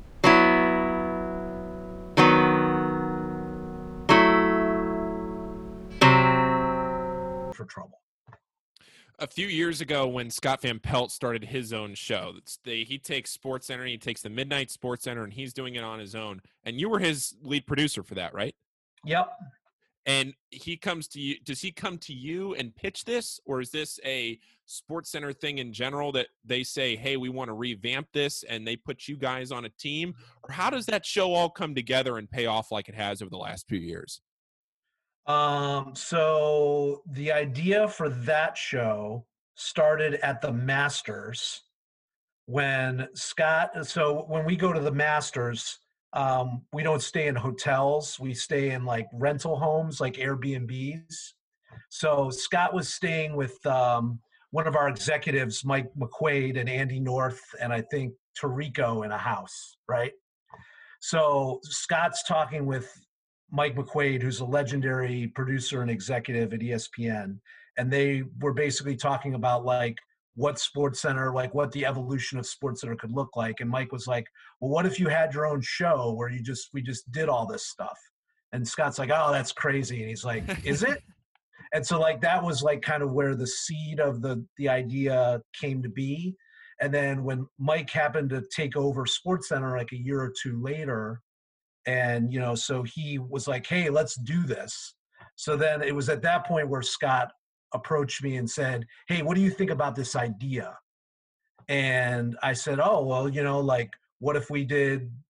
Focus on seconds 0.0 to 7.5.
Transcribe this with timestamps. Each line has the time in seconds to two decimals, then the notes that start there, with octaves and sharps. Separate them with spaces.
0.24 F#3 B3 E4
2.17 D#3 F#3 B3
4.09 F#3 A3 E4
6.01 C3 F#3 C4